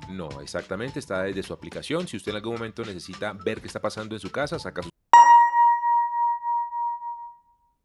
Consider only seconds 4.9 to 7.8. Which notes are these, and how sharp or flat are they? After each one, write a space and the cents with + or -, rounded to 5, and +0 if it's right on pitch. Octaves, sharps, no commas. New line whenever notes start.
A#5 +25